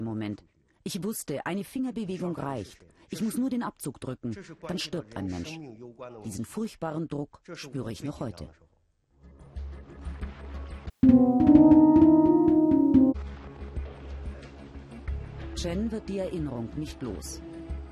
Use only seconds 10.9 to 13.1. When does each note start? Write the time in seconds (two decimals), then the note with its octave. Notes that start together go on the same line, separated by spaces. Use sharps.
11.03 C4
11.09 B3
11.40 D#4
11.47 D4
11.55 D#4
11.71 D#4
11.96 E4
12.02 D#4
12.26 F4
12.48 D#4
12.71 C#4
12.94 C4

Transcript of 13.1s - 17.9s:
Chen wird die Erinnerung nicht los